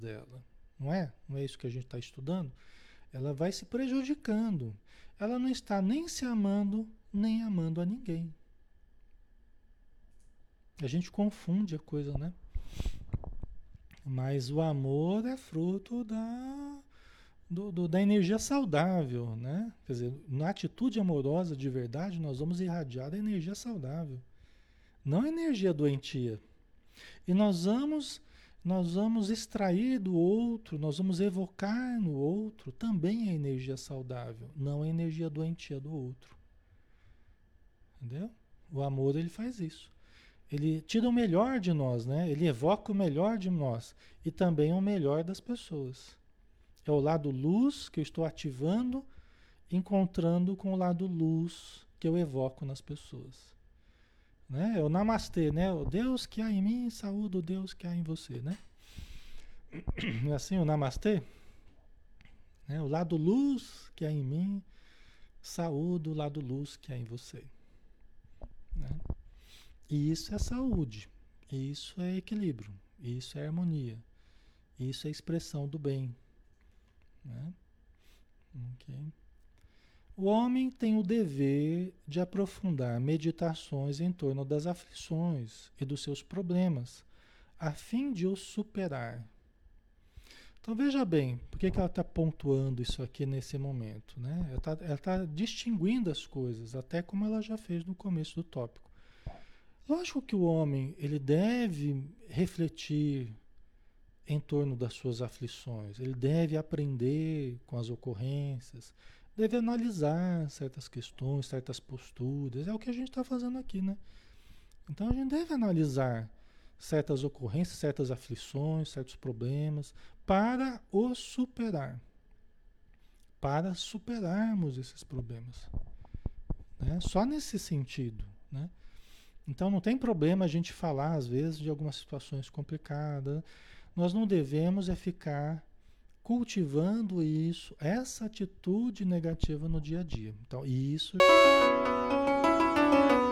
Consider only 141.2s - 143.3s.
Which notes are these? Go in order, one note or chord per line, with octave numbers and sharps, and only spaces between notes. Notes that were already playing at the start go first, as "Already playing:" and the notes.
Already playing: F#4 C#5
E4
C#4
B3
B3
C#4
C#4
E4
E4
D4
C#4
B3